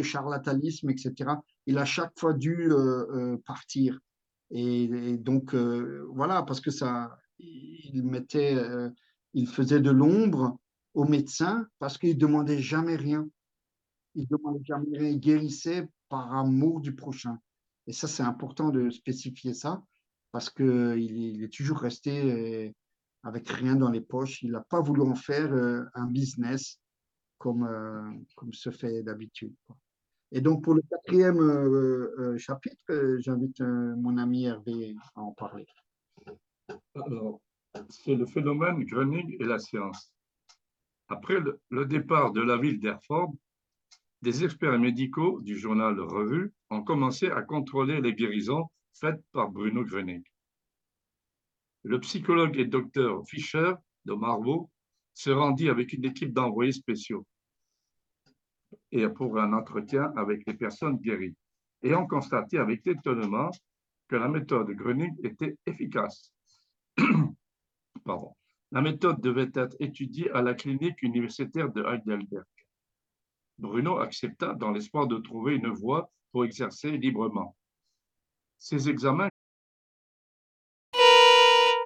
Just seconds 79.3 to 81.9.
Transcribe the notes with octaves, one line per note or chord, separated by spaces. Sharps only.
A#4 B4